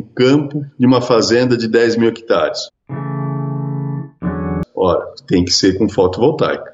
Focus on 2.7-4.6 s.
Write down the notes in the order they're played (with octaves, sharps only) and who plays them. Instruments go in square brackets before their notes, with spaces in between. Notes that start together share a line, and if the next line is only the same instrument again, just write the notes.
[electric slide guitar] C#3 E3 A3
E2 D3 F#3 A3 C#4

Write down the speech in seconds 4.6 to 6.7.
Ora, tem que ser com fotovoltaica.